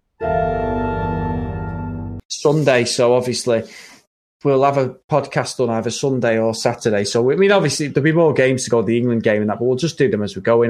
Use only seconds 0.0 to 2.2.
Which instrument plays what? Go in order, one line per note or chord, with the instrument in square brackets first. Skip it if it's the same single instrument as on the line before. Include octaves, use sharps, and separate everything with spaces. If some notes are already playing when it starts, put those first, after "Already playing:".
[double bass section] G1 E2 [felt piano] A4 E5 F5 [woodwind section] A#4 A5